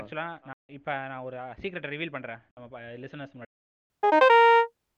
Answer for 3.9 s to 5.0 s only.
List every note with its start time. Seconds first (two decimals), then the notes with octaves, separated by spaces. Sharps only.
4.03 G#4
4.12 D#4
4.21 C5
4.30 A#4